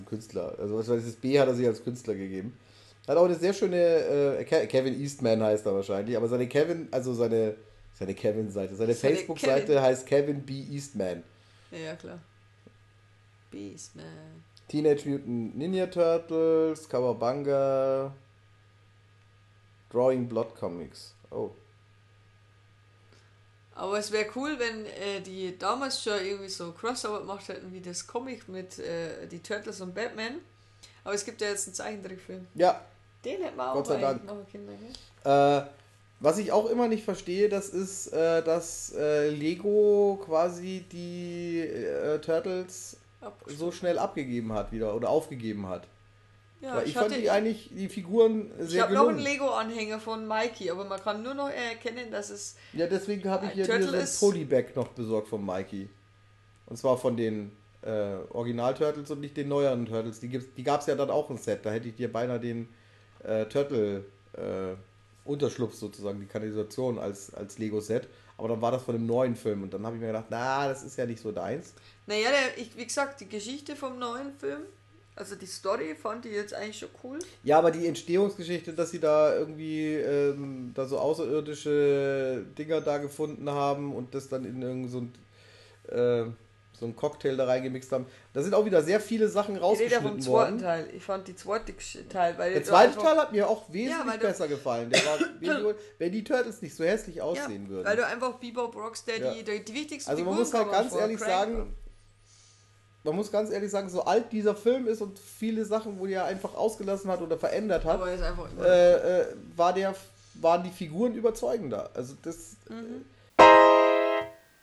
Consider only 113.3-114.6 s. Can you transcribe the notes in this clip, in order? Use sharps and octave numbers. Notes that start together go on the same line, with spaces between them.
E4 G#4 C5 D#5 E5 A#5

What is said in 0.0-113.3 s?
ein Künstler. Also was weiß ich, das B hat er sich als Künstler gegeben. Hat auch eine sehr schöne, äh, Ke- Kevin Eastman heißt er wahrscheinlich, aber seine Kevin, also seine, seine Kevin-Seite, seine, Seine Facebook-Seite heißt Kevin B. Eastman. Ja, ja, klar. Beastman. Teenage Mutant Ninja Turtles, Kawabanga, Drawing Blood Comics. Oh. Aber es wäre cool, wenn äh, die damals schon irgendwie so Crossover gemacht hätten, wie das Comic mit äh, die Turtles und Batman. Aber es gibt ja jetzt einen Zeichentrickfilm. Ja, Den hätten wir auch Gott sei Dank. Gell? äh, was ich auch immer nicht verstehe, das ist, äh, dass äh, Lego quasi die äh, Turtles so schnell abgegeben hat wieder oder aufgegeben hat. Ja, Weil ich, ich, fand hatte, die eigentlich, die Figuren ich sehr habe noch einen. Lego-Anhänger von Mikey, aber man kann nur noch erkennen, dass es Ja, deswegen habe ich hier Turtle diesen ist- Polybag noch besorgt von Mikey. Und zwar von den äh, Original-Turtles und nicht den neueren Turtles. Die, gibt's- die gab es ja dann auch im Set. Da hätte ich dir beinahe den äh, Turtle äh, Unterschlupf sozusagen, die Kanalisation als, als Lego-Set. Aber dann war das von dem neuen Film und dann habe ich mir gedacht, na, das ist ja nicht so deins. Naja, der, ich, wie gesagt, die Geschichte vom neuen Film, also die Story fand ich jetzt eigentlich schon cool. Ja, aber die Entstehungsgeschichte, dass sie da irgendwie ähm, da so außerirdische Dinger da gefunden haben und das dann in irgend so ein, äh, so ein Cocktail da reingemixt haben, da sind auch wieder sehr viele Sachen Ich rede ja vom rausgeschnitten zweiten worden. Teil. Ich fand die zweite Teil, weil Der zweite Teil hat mir auch wesentlich Ja, besser gefallen. Der war, wenn, die, Turtles nicht so hässlich ja, aussehen würden. weil du einfach Bebop Rocksteady, Ja. die, die wichtigsten Also man Figuren muss halt ganz ehrlich sagen, man muss ganz ehrlich sagen, so alt dieser Film ist und viele Sachen, wo er einfach ausgelassen hat oder verändert hat, äh, äh, war der, waren die Figuren überzeugender. Also das, Mhm.